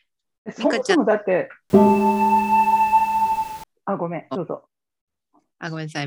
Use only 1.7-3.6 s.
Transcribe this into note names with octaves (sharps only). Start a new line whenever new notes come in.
G#3 G4 E5 A5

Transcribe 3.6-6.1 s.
あ、ごめん、どうぞ。あ、ごめんなさい。